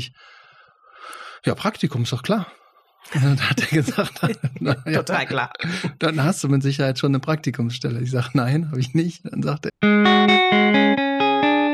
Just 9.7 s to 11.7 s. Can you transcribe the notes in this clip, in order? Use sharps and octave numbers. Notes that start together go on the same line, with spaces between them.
G#3
F#4
F#4
G#3
C#4
C#4
G#4
D4